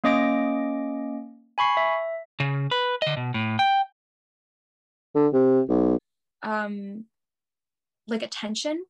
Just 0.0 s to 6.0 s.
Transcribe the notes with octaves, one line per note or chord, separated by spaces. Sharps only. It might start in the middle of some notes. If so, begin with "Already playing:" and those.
A#3 C#4 D#5 D6 A#6 D7
G#5 B5 C#6 C7
E5
C#3
B4
D3 D#5
B2
A2
G5
D3
C3
B1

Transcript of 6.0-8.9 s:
um like attention.